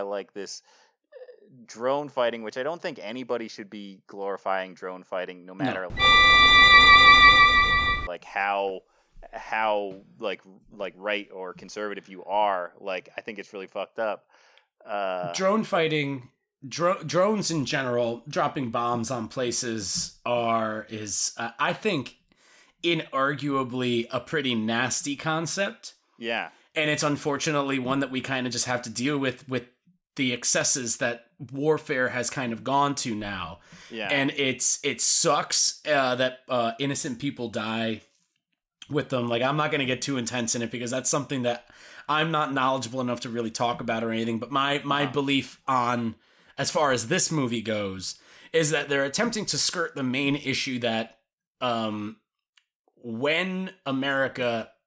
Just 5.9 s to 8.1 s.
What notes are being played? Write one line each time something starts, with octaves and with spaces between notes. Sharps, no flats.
D6 B6